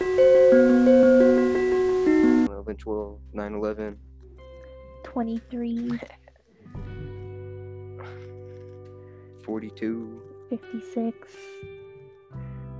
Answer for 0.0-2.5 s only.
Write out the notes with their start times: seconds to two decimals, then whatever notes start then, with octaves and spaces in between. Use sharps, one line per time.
0.01 F#4
0.18 C5
0.35 F#4
0.52 B3
0.70 B3
0.86 C5
1.03 B3
1.20 F#4
1.38 F#4
1.55 F#4
1.72 F#4
1.89 F#4
2.07 D#4
2.24 B3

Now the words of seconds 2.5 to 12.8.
11, 12, 9, 11. 23, 42, 56,